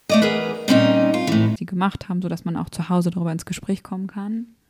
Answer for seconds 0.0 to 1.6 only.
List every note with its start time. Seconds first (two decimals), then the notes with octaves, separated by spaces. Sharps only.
0.09 A3 D5 D#5
0.22 E2 G#4 A#4 B4
0.68 A#2 G3 C4 C#4 D#4
1.14 F4
1.27 A2 E3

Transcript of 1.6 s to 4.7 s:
sie gemacht haben, sodass man auch zu Hause darüber ins Gespräch kommen kann.